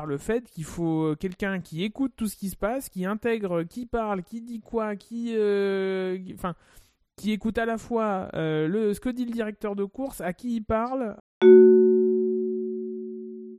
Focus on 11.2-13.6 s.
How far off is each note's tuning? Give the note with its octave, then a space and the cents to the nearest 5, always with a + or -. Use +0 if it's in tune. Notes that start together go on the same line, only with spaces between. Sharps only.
A3 +35 F#4 +0